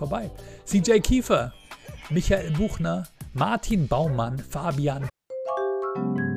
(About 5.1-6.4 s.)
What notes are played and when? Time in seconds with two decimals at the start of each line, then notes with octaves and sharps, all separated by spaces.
5.30 C5
5.45 C5 E5 F5 G#5 C#6 D6
5.57 G4
5.82 C#6 E6 F6
5.95 C#3 F#3 G#3 B3 C#4
6.16 G#2 C#3 G#6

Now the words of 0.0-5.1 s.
vorbei. CJ Kiefer. Michael Buchner. Martin Baumann. Fabian